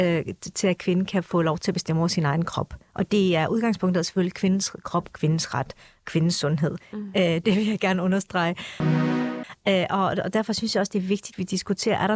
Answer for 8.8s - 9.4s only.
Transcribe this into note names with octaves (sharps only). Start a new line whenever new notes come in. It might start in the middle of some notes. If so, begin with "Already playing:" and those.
Already playing: D#3 F#3 B3 D#4